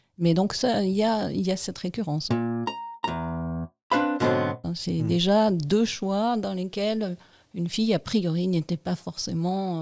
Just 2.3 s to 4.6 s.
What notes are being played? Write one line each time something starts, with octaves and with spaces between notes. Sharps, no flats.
A#2
A#5
E2 A#5
C4 D4 B4 F5 B5
G#2 B2 D3 F#3 B3 C4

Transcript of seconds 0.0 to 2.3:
Mais donc, il y a, il y a cette récurrence.